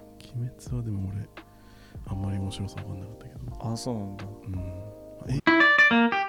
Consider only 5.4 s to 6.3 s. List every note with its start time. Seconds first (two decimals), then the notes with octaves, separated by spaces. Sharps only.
5.47 E4
5.60 D5
5.78 D5
5.91 A#3
6.12 G4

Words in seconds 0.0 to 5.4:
鬼滅はでも俺あんまり面白さ分かんなかったけど。あそうなんだ。うん。